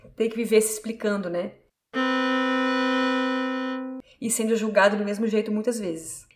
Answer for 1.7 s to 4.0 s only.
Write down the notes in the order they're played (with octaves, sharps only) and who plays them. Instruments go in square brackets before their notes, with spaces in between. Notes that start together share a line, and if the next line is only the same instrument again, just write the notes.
[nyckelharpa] C4 B4